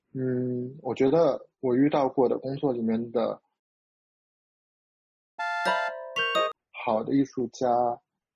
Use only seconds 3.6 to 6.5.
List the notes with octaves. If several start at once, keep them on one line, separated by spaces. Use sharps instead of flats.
F5 A5
C5 D5 E5 A#5 B5 A6
A#4 C#6 G6 B6 F7
G#4 C5 D#5 D#6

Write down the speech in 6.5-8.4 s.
好的艺术家，